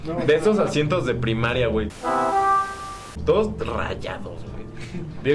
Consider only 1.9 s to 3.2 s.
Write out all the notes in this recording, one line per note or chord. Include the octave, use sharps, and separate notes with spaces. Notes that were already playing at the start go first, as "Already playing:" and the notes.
C3 E3 B3 E4
G4